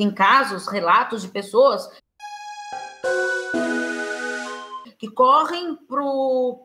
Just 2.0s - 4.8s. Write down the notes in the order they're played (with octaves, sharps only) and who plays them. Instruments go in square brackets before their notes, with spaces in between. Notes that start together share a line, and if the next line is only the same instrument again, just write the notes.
[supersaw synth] G#5
[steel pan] G5
[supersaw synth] F#4 B4 [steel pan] C5 F#5 [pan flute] F#6
[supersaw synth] B3 G#4 D#5 [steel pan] E4
[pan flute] C6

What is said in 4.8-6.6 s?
que correm pro